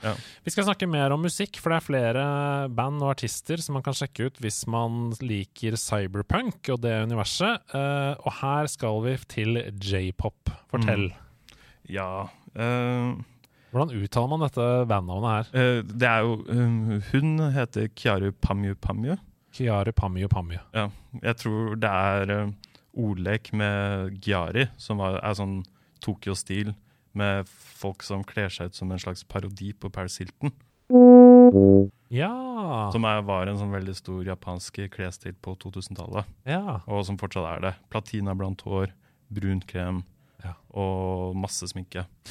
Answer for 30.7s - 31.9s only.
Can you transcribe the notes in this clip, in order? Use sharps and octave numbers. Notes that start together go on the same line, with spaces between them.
B3
G2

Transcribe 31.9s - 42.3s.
Ja. Som er, var en sånn veldig stor japansk klesstil på 2000-tallet, ja. og som fortsatt er det. Platina blant hår, brunt krem Ja. og masse sminke.